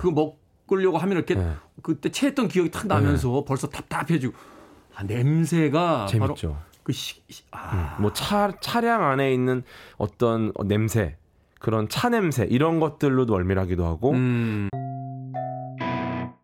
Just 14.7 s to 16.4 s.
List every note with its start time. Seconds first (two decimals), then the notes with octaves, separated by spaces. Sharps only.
14.73 C3 F5
15.34 D#5 E5 F#5
15.81 F#2 B2 E4 B5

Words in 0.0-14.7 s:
그거 먹으려고 하면 이렇게 네. 그때 체했던 기억이 탁 나면서 벌써 답답해지고 아, 냄새가 재밌죠. 바로 그 시, 시- 아, 뭐차 차량 안에 있는 어떤 냄새 그런 차 냄새 이런 것들로도 멀미하기도 하고 음.